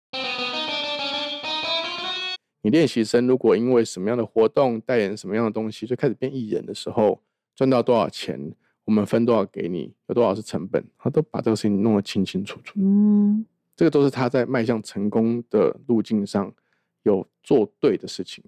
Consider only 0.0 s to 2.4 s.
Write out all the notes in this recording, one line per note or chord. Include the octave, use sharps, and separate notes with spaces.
C4
B3
B3
D#4
D4
D4
C#4
D4
D#4
E4
F4
F4
F#4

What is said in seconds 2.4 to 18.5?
你练习生如果因为什么样的活动代言什么样的东西，就开始变艺人的时候，赚到多少钱，我们分多少给你，有多少是成本，他都把这个事情弄得清清楚楚。嗯这个都是他在迈向成功的路径上有做对的事情。